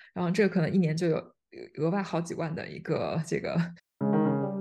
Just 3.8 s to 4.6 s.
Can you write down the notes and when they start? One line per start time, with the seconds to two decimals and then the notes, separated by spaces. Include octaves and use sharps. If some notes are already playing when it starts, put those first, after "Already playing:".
4.00 C#3 G#3
4.13 D#3
4.25 C#3
4.42 G3